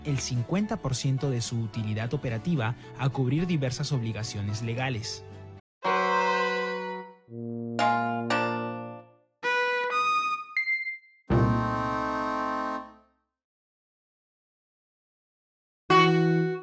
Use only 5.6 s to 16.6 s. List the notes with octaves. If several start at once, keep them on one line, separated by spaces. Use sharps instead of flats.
F#3 B4 C5
A#2
G#3 F4
F3 A#3 D4
B4
D#6
C7
C2 A#2 A3 C4 D#4
E3 F#4